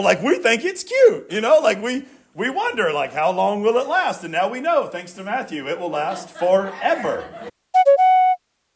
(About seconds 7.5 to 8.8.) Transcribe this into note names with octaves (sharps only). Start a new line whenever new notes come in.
F#5
C#5
F#5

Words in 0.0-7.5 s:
Like we think it's cute, you know, like we we wonder like how long will it last and now we know thanks to matthew it will last forever